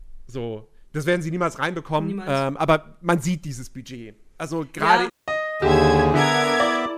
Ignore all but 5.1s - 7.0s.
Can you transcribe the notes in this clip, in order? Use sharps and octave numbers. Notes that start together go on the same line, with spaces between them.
D#5
D#2 D3 G4 G#4 E5 G#6
D3 B3 A#4 E5 D6 G#6
E4 D5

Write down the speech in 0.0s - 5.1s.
So, das werden sie niemals reinbekommen. Niemals. Ähm, aber man sieht dieses Budget. Also gerade ja.